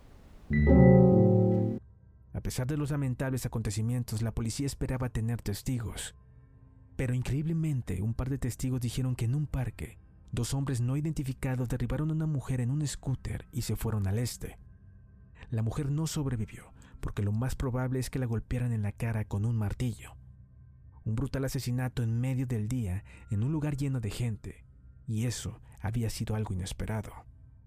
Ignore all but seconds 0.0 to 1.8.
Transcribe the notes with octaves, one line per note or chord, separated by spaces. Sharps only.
D2 B6
C3 F#3 C4 G#4
A2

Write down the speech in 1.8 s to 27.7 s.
A pesar de los lamentables acontecimientos, la policía esperaba tener testigos. Pero increíblemente, un par de testigos dijeron que en un parque, dos hombres no identificados derribaron a una mujer en un scooter y se fueron al este. La mujer no sobrevivió, porque lo más probable es que la golpearan en la cara con un martillo. Un brutal asesinato en medio del día, en un lugar lleno de gente, y eso había sido algo inesperado.